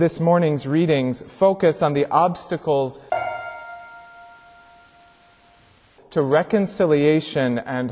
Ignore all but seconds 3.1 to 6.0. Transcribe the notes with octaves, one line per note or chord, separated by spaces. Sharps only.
F5 A#5 C#7